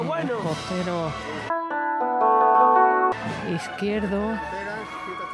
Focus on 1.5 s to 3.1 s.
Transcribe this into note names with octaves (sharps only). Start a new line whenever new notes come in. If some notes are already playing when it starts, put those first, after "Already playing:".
Already playing: E4
D4
B3
A3
B3
A3
B3
F#4
D4